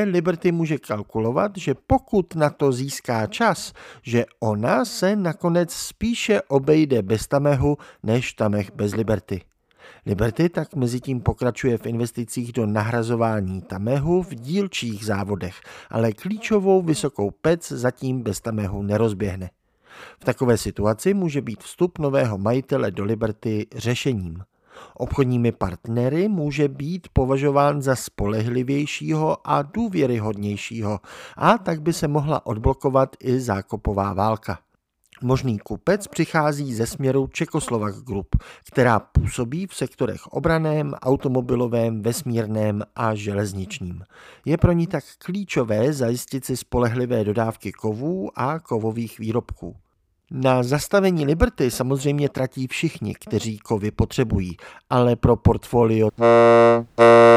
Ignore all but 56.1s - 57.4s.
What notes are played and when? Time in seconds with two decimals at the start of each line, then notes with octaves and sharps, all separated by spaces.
56.21 A#2
57.00 A#2